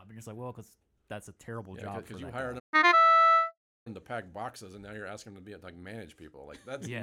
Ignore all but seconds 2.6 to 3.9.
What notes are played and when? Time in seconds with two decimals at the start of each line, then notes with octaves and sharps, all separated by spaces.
2.74 D#4
2.84 F4
2.93 E5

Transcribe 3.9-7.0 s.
him to pack boxes, and now you're asking him to be like manage people. Like that's Yes.